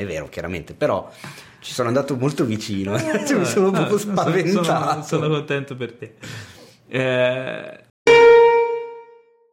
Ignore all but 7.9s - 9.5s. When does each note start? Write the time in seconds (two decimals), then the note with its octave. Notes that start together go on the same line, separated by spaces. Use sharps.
8.07 A#4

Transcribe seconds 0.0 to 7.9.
è vero, chiaramente, però ci sono andato molto vicino. Cioè, mi sono Eh, proprio eh, spaventato. Sono, sono contento per te. Eh,